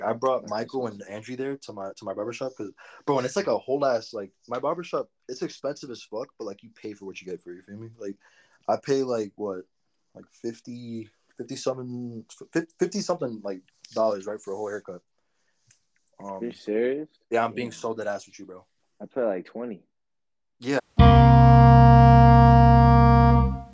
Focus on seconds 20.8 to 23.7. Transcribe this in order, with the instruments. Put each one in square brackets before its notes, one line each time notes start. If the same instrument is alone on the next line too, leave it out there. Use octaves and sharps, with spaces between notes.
[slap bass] C2 [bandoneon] A#3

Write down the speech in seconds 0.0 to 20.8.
I brought Michael and Andrew there to my to my barbershop because, bro, and it's like a whole ass like my barbershop. It's expensive as fuck, but like you pay for what you get for. You feel me? Like I pay like what, like 50, 50 something, 50 something like dollars right for a whole haircut. Um, You serious? yeah, I'm being so dead ass with you, bro. I pay like twenty. Yeah,